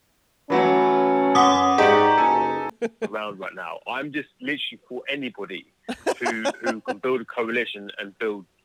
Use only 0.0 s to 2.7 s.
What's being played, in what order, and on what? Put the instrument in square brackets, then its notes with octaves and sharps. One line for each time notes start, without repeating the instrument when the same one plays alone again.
[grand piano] E3 F#3 A3 [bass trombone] C#4 [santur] B4
[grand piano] F#2 [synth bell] F#5 D6 D#6
[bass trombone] G#2 [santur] D#4 [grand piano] G4 D5 F#5 [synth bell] G#4
[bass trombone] F#1 [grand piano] A4 G#5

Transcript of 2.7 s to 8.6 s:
around right now. I'm just literally for anybody who who can build a coalition and build